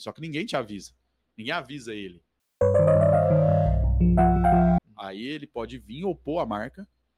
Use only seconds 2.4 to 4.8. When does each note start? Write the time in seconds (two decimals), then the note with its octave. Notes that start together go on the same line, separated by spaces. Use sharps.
2.61 G2 B4 C#5
2.74 C5 D5
2.79 D#3
2.87 C#5 D#5
2.96 G2
3.01 D5 E5
3.13 G2 D#5 F5
3.30 D#3
3.48 G2
3.66 B1
3.84 B1
4.01 F3
4.17 F3 E5 F#5
4.36 F3
4.44 F5 G5
4.52 F3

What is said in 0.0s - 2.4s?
Só que ninguém te avisa. Ninguém avisa ele.